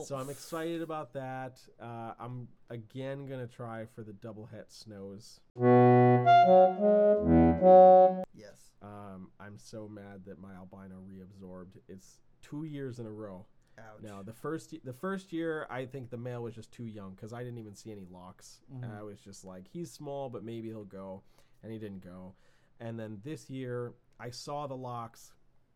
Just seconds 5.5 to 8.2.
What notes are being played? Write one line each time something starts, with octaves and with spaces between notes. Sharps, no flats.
B2
F5
F#3
G#3
E2
F#3